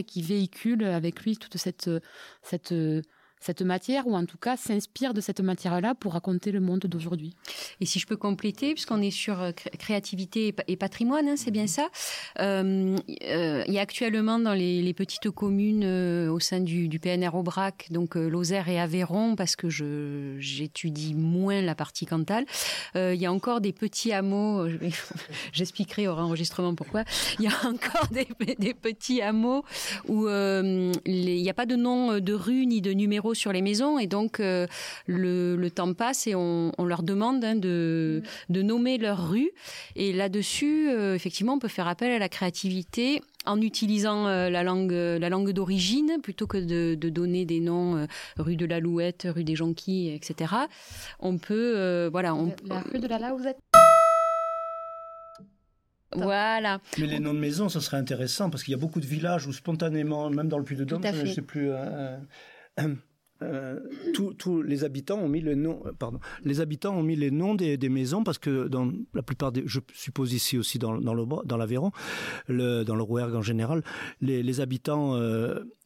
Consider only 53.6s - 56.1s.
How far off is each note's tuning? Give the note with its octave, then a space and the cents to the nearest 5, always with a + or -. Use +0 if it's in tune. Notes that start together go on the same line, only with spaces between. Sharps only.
E5 +0 D#6 +45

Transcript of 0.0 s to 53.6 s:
et qui véhicule avec lui toute cette cette cette matière ou en tout cas s'inspire de cette matière-là pour raconter le monde d'aujourd'hui. Et si je peux compléter, puisqu'on est sur euh, cré- créativité et pa- et patrimoine, hein, c'est bien ça. Euh, euh, il y a actuellement dans les, les petites communes euh, au sein du, du PNR Aubrac, donc Lozère et Aveyron, parce que je j'étudie moins la partie Cantal. euh, il y a encore des petits hameaux. J'expliquerai au enregistrement pourquoi. Il y a encore des, des petits hameaux où les- il n'y a pas de nom de rue ni de numéro sur les maisons et donc euh, le, le temps passe et on, on leur demande hein, de, de nommer leur rue et là-dessus euh, effectivement on peut faire appel à la créativité en utilisant euh, la langue la langue d'origine plutôt que de, de donner des noms euh, rue de l'Alouette, rue des Jonquilles, etc. On peut euh, voilà on La rue de la Laouzette.